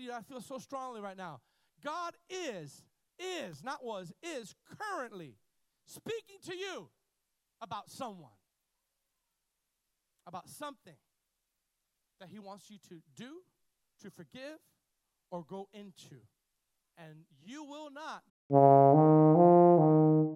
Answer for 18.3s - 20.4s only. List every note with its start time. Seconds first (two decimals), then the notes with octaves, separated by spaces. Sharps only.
18.52 C#3
18.94 D#3
19.36 F3
19.78 D#3